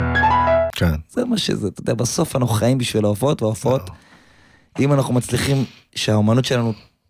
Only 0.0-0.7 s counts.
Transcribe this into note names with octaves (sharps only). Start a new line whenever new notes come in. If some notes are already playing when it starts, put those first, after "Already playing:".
Already playing: E2 B2 B3
G#6
A5
B5
E5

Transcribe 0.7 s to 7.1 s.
כן. זה מה שזה, אתה יודע, בסוף אנחנו חיים בשביל ההופעות, וההופעות, אם אנחנו מצליחים שהאומנות שלנו